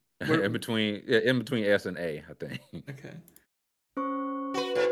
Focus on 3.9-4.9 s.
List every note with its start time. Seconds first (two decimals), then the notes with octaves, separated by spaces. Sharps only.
3.97 C#4 C5 C#6
4.54 F#4 B4
4.75 G#2 F#4 B4 C5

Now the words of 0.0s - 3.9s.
In between, yeah, in between S and A, I think. Okay.